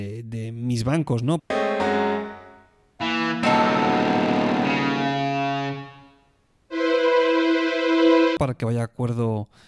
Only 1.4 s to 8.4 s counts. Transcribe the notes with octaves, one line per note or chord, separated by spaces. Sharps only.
G#3 A3 C4 C#5 D#5
F#2 F#3 G#3 F#4
E3 A#3
D#1 B2 F#3 C4 D#4 A4
C#3
E4 B4 C5